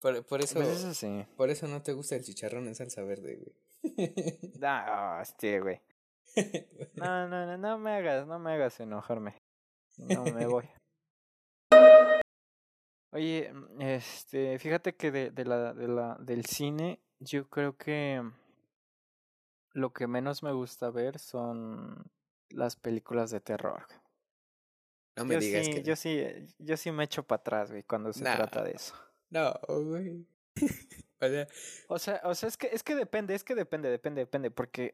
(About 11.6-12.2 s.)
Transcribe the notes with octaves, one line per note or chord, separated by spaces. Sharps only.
D#5